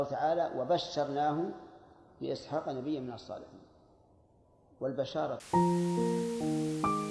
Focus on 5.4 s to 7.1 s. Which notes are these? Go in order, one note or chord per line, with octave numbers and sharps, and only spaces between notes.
F3 A#5
A#3
D#3
G#3 D6